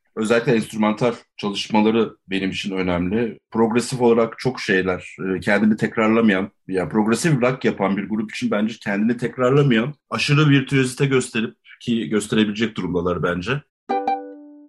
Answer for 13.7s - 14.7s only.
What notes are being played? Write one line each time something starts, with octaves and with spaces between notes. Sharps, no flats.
D4 G4 B4 G5
G5